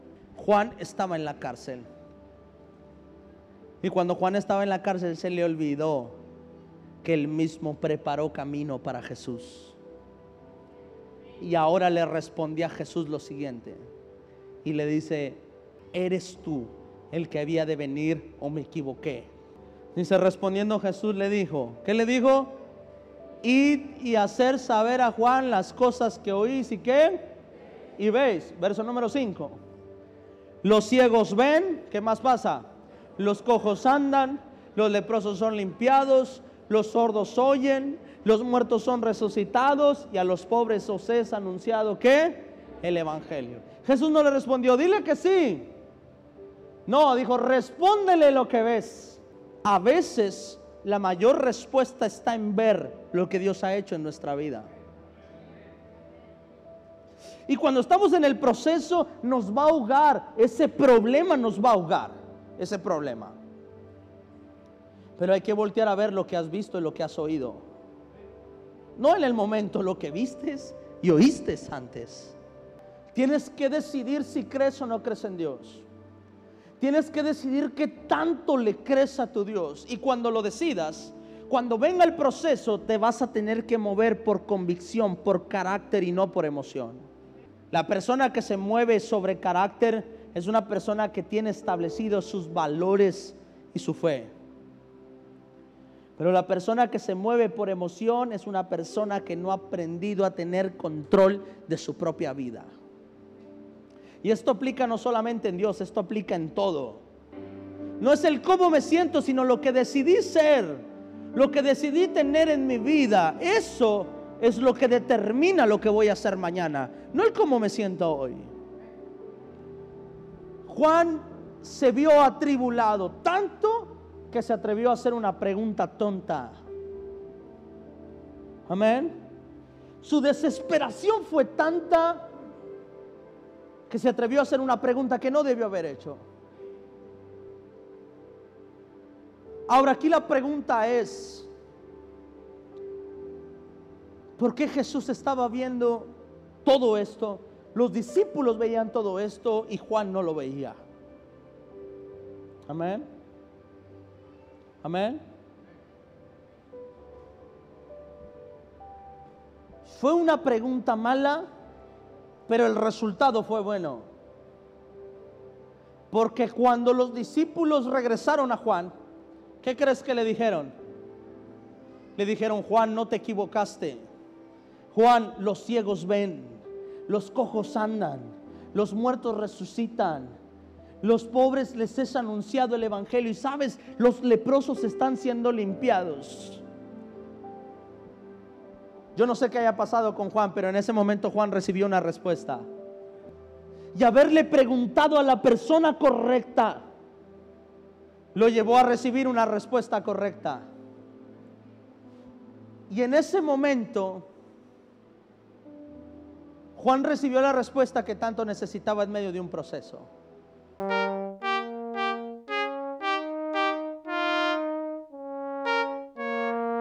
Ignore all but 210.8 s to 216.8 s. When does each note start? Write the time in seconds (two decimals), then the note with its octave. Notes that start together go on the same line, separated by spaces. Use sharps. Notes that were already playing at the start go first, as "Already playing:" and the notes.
Already playing: G3
210.90 A#4
211.43 A#3 G4
211.96 G4
212.49 C#4 G#4
213.02 D#4 G4
213.55 G4
214.06 D#4 F4
215.13 C#4
215.66 A#4
216.18 A#3 C#5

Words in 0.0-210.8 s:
Juan estaba en la cárcel. Y cuando Juan estaba en la cárcel se le olvidó que él mismo preparó camino para Jesús. Y ahora le respondía a Jesús lo siguiente. Y le dice, ¿eres tú el que había de venir o me equivoqué? Dice, respondiendo Jesús le dijo, ¿qué le dijo? Id y hacer saber a Juan las cosas que oís y qué. Y veis, verso número 5. Los ciegos ven, ¿qué más pasa? Los cojos andan, los leprosos son limpiados, los sordos oyen, los muertos son resucitados y a los pobres os es anunciado que el Evangelio. Jesús no le respondió, dile que sí. No, dijo, respóndele lo que ves. A veces la mayor respuesta está en ver lo que Dios ha hecho en nuestra vida. Y cuando estamos en el proceso nos va a ahogar, ese problema nos va a ahogar, ese problema. Pero hay que voltear a ver lo que has visto y lo que has oído. No en el momento lo que vistes y oíste antes. Tienes que decidir si crees o no crees en Dios. Tienes que decidir qué tanto le crees a tu Dios. Y cuando lo decidas, cuando venga el proceso, te vas a tener que mover por convicción, por carácter y no por emoción. La persona que se mueve sobre carácter es una persona que tiene establecidos sus valores y su fe. Pero la persona que se mueve por emoción es una persona que no ha aprendido a tener control de su propia vida. Y esto aplica no solamente en Dios, esto aplica en todo. No es el cómo me siento, sino lo que decidí ser, lo que decidí tener en mi vida. Eso es lo que determina lo que voy a hacer mañana, no el cómo me siento hoy. Juan se vio atribulado tanto que se atrevió a hacer una pregunta tonta. Amén. Su desesperación fue tanta que se atrevió a hacer una pregunta que no debió haber hecho. Ahora aquí la pregunta es, ¿por qué Jesús estaba viendo todo esto? Los discípulos veían todo esto y Juan no lo veía. Amén. Amén. Fue una pregunta mala, pero el resultado fue bueno. Porque cuando los discípulos regresaron a Juan, ¿qué crees que le dijeron? Le dijeron, Juan, no te equivocaste. Juan, los ciegos ven, los cojos andan, los muertos resucitan, los pobres les es anunciado el Evangelio y sabes, los leprosos están siendo limpiados. Yo no sé qué haya pasado con Juan, pero en ese momento Juan recibió una respuesta. Y haberle preguntado a la persona correcta lo llevó a recibir una respuesta correcta. Y en ese momento Juan recibió la respuesta que tanto necesitaba en medio de un proceso.